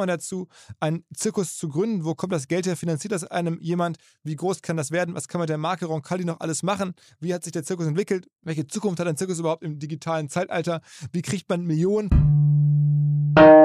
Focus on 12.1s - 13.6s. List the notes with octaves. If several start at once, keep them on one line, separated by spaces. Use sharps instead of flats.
D3
D#3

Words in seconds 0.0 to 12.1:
man dazu, einen Zirkus zu gründen? Wo kommt das Geld her? Finanziert das einem jemand? Wie groß kann das werden? Was kann man der Marke Roncalli noch alles machen? Wie hat sich der Zirkus entwickelt? Welche Zukunft hat ein Zirkus überhaupt im digitalen Zeitalter? Wie kriegt man Millionen